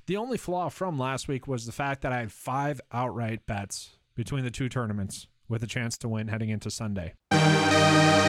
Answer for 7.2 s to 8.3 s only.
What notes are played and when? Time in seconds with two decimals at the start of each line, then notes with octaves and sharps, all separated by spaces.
7.31 G2 D#3 G5
7.71 D#5